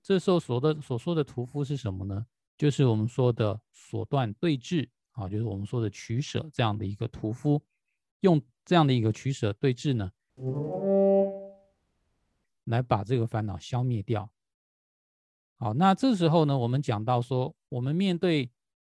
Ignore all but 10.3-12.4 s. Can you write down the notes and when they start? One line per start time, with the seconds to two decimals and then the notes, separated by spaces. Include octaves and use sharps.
10.40 C3
10.49 D3
10.57 D#3
10.66 F#3
10.75 G3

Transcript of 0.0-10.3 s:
这时候所的所说的屠夫是什么呢？就是我们说的所断对峙。啊，就是我们说的取舍这样的一个屠夫，用这样的一个取舍对峙呢，